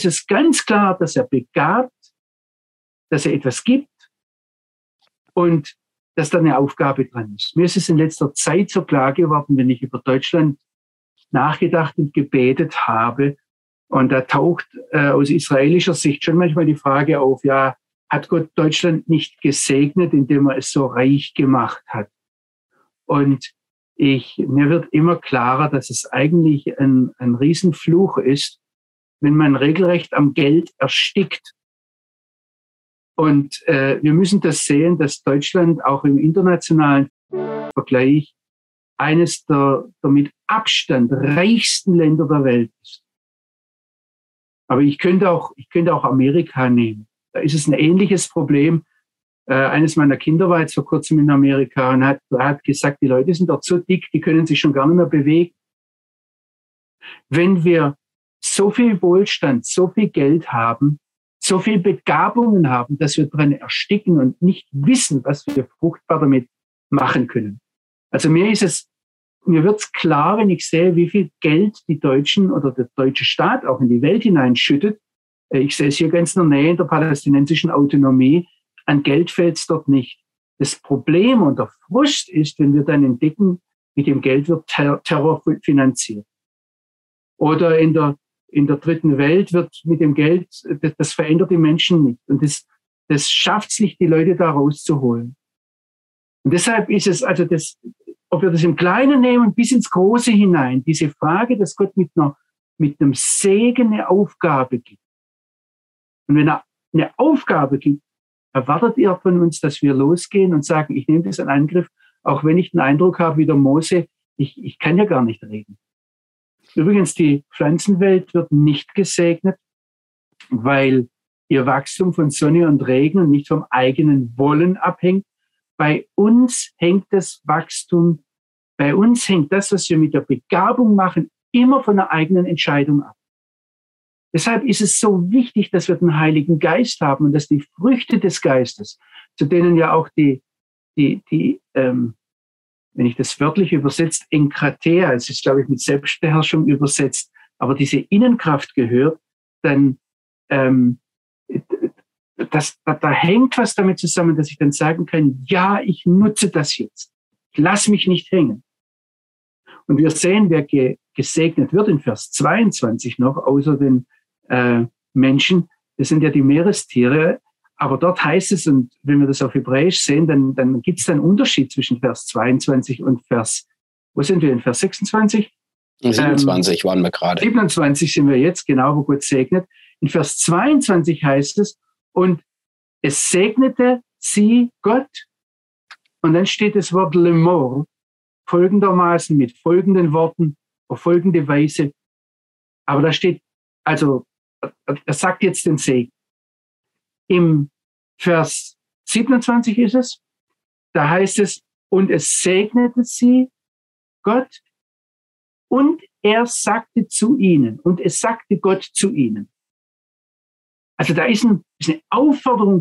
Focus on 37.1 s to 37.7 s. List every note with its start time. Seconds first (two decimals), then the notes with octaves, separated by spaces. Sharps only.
37.32 D3 A3 D4 F#4
37.47 A4